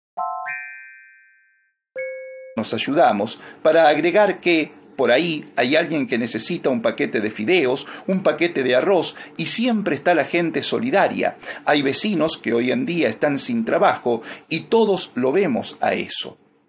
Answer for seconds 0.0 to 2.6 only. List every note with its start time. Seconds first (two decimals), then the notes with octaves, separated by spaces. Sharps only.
0.17 F5 F#5 A5 C6 E6
0.46 G6 A6 A#6 C7 D7 D#7
1.96 C5 G#6 C#7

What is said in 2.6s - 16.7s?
nos ayudamos para agregar que por ahí hay alguien que necesita un paquete de fideos, un paquete de arroz y siempre está la gente solidaria. Hay vecinos que hoy en día están sin trabajo y todos lo vemos a eso.